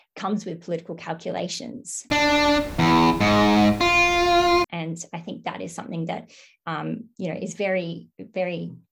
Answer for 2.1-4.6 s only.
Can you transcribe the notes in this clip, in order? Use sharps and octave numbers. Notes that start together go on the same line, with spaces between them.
D4
E2
G#2
F4